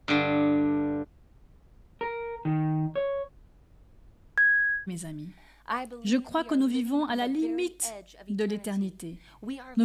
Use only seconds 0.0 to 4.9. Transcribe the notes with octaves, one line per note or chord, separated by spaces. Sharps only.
G2 D3
A#4
D#3
C#5
G#6